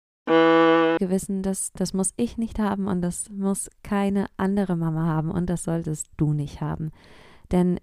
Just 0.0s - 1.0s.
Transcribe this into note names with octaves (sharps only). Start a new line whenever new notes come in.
E3